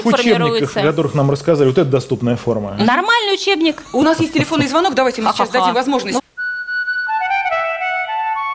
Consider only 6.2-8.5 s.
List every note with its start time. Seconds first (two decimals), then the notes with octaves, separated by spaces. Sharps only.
6.38 F#6
6.66 F#6
6.87 F#6
7.08 A5
7.20 F#5
7.29 G5
7.44 F#5
7.51 E5
7.80 F#5
8.08 A5
8.35 C#6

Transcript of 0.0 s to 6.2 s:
формируется. о которых нам рассказали, вот это доступная форма. Нормальный учебник. У нас есть телефонный звонок, давайте мы сейчас дадим возможность Ну,